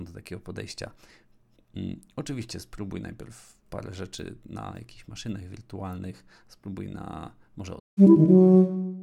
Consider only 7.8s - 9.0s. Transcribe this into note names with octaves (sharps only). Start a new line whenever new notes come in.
G3
E4
D#3
F#3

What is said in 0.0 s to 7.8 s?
do takiego podejścia. Mm, oczywiście spróbuj najpierw parę rzeczy na jakichś maszynach wirtualnych, spróbuj na, może